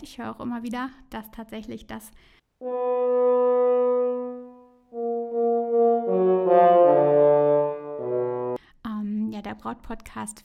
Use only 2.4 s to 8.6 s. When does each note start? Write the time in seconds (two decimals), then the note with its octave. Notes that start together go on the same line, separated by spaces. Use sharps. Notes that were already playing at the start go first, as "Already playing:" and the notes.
2.63 B3
4.93 A#3
5.31 A#3
5.69 A#3
6.07 F#3
6.46 F3
6.84 D3
7.99 B2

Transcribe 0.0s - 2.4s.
Ich höre auch immer wieder, dass tatsächlich das